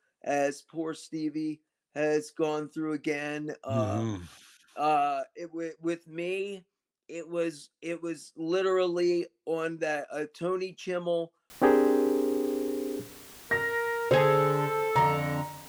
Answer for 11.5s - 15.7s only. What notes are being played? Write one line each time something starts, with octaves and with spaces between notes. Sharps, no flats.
C4 D4 G4 G#4 A#4 C5
A#4 A#6
D3 G#4 A4 C5
F2 D3 A#5